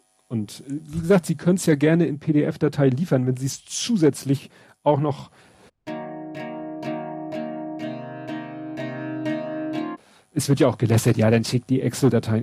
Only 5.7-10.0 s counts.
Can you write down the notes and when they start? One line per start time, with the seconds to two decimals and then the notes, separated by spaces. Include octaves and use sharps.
5.87 D#3 F#3 A#3
6.35 D#3 F#3 A#3
6.83 D#3 F#3 A#3
7.32 D#3 F#3 A#3
7.79 C3 D#3 A#3 D#4
8.28 C3 D#3 A#3 D#4
8.77 C3 D#3 A#3 D#4
9.25 C3 D#3 A#3 D#4
9.73 F3 A#3 C#4 F4